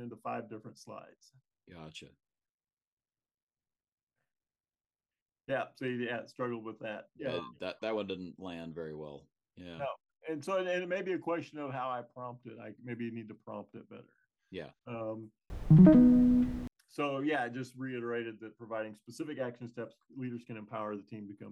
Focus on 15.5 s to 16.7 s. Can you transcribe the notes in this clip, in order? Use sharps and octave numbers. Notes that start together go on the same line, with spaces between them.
D#3
F#3
D#4
B3